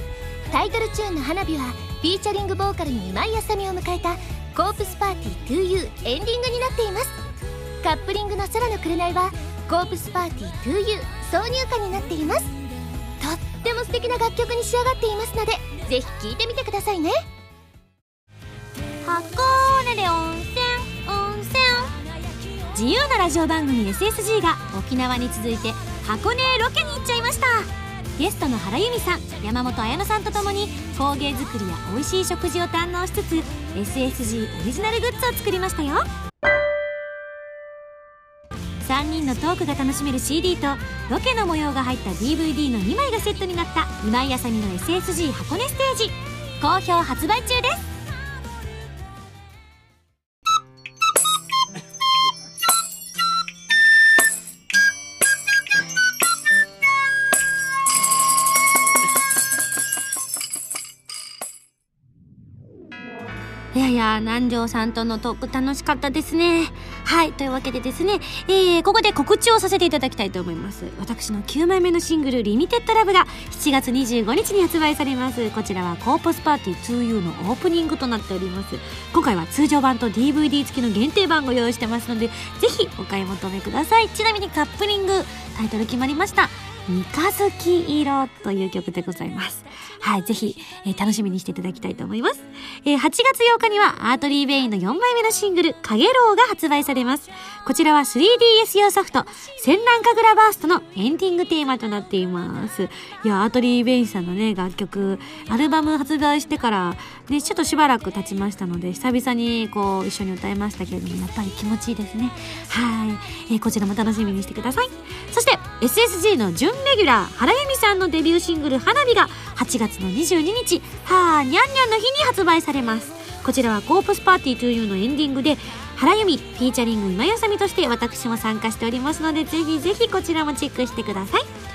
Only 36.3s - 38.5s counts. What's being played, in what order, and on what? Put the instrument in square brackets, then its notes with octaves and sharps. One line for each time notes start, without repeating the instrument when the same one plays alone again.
[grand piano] D5 G6 B6